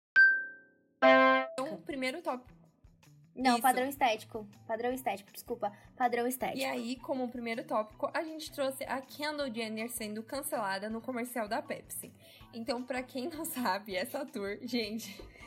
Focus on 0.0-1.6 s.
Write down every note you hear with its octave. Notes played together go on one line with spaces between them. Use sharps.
G6
C4 E5